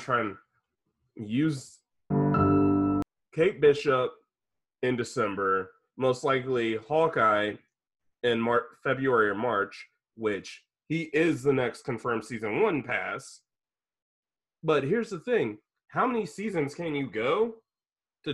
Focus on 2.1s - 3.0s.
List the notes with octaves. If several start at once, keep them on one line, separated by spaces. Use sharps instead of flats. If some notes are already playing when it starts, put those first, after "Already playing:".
Already playing: G1 G2 D3
G1 G2 D3 E6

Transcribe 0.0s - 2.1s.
try and use